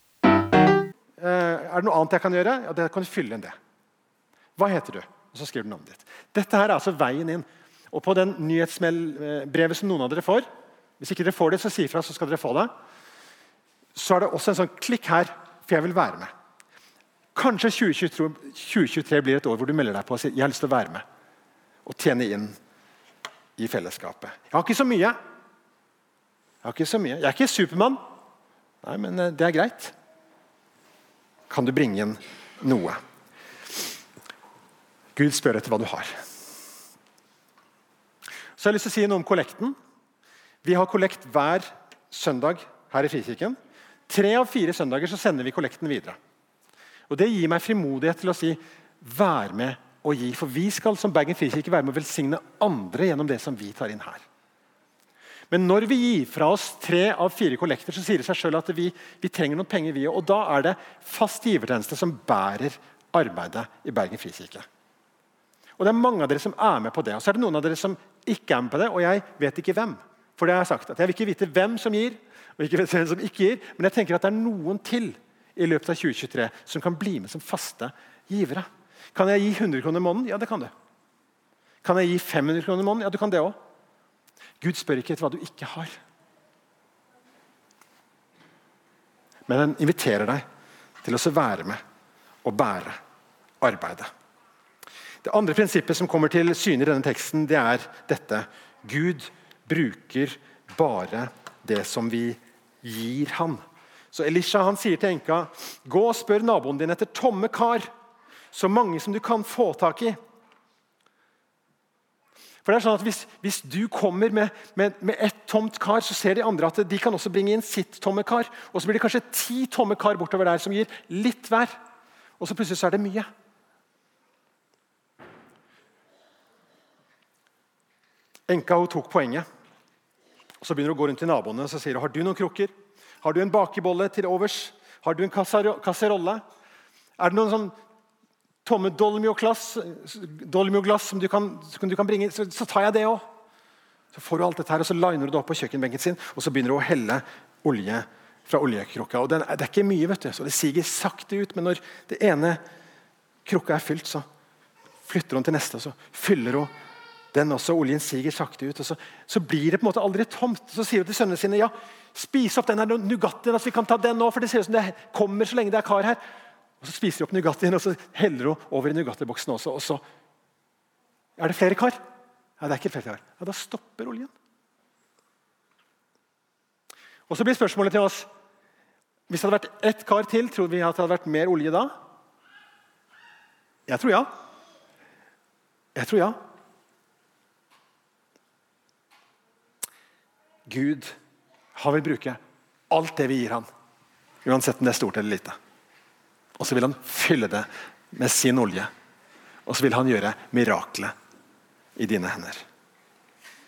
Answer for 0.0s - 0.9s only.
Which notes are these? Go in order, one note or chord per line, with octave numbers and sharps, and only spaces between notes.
G2 E4
D#3 F#3 F#4
G4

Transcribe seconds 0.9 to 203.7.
Eh, er det noe annet jeg kan gjøre? Ja, det kan du fylle inn det. Hva heter du? Og så skriver du navnet ditt. Dette her er altså veien inn. Og På den nyhetsbrevet som noen av dere får, hvis ikke dere får det, så si ifra, så skal dere få det. Så er det også en sånn klikk her, for jeg vil være med. Kanskje 2023, 2023 blir et år hvor du melder deg på og sier jeg har lyst til å være med og tjene inn i fellesskapet. Jeg har ikke så mye. Jeg har ikke så mye. Jeg er ikke Supermann. Nei, men eh, det er greit. Kan du bringe inn noe? Gud spør etter hva du har. Så jeg har lyst til å si noe om kollekten. Vi har kollekt hver søndag her i Frikirken. Tre av fire søndager så sender vi kollekten videre. Og Det gir meg frimodighet til å si 'vær med og gi'. For vi skal som Bergen frikirke være med å velsigne andre gjennom det som vi tar inn her. Men når vi gir fra oss tre av fire kollekter, så sier det seg selv at vi, vi trenger noen penger. vi, og Da er det fast givertjeneste som bærer arbeidet i Bergen frikirke. Og Det er mange av dere som er med på det. Og så er det noen av dere som ikke er med på det, og jeg vet ikke hvem. For det har Jeg sagt, at jeg vil ikke vite hvem som gir, og ikke hvem som ikke gir, men jeg tenker at det er noen til i løpet av 2023 som kan bli med som faste givere. Kan jeg gi 100 kroner i måneden? Ja, det kan du. Kan jeg gi 500 kroner i måneden? Ja, du kan det òg. Gud spør ikke etter hva du ikke har. Men han inviterer deg til å være med og bære arbeidet. Det andre prinsippet som kommer til syne i denne teksten, det er dette. Gud bruker bare det som vi gir han. Så Elisha han sier til enka, gå og spør naboen din etter tomme kar, så mange som du kan få tak i. For det er sånn at Hvis, hvis du kommer med, med, med, ett tomt kar, så ser de andre at de kan også bringe inn sitt tomme kar. Og så blir det kanskje ti tomme kar bortover der som gir litt hver. Og så plutselig så er det mye. Enka hun tok poenget. Og Så begynner hun å gå rundt til naboene og så sier hun, har du noen krukker. Har du en bakebolle til overs? Har du en kasserolle? Er det noen sånn tomme dolmioglass Dolmio som, du kan, som du kan bringe, så, så tar jeg det òg. Så får du alt dette her, og så liner du det opp på kjøkkenbenken sin, og så begynner du å helle olje fra oljekrukka. Og den, Det er ikke mye, vet du, så det siger sakte ut. Men når det ene krukka er fylt, så flytter hun til neste, og så fyller hun den også. Oljen siger sakte ut. og så, så, blir det på en måte aldri tomt. Så sier hun til sønnene sine ja, spis opp den her Nugattien. Altså, vi kan ta den nå, for det ser ut som det kommer så lenge det er kar her. Og Så spiser de opp Nugattien, og så heller hun over i Nugatti-boksen også. Og så er det flere kar. Ja, det er ikke flere kar. Ja, Da stopper oljen. Og Så blir spørsmålet til oss Hvis det hadde vært ett kar til, tror vi at det hadde vært mer olje da? Jeg tror ja. Jeg tror ja. Gud han vil bruke alt det vi gir ham, uansett om det er stort eller lite. Og så vil han fylle det med sin olje. Og så vil han gjøre miraklet i dine hender.